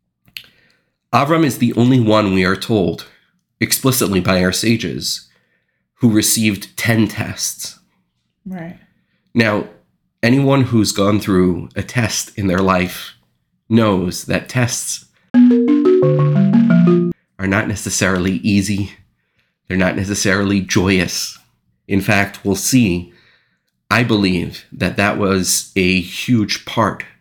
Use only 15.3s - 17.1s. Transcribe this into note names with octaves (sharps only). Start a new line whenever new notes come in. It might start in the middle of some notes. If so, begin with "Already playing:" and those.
B3
A#4
D4
F#4
D3
D3
G3
A#3
F3
F4